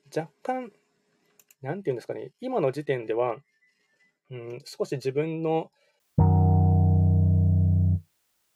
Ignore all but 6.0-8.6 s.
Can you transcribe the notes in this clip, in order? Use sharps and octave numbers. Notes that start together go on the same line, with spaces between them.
F#2 D#3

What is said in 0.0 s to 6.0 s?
若干、なんていうんですかね、今の時点では、うん、少し自分の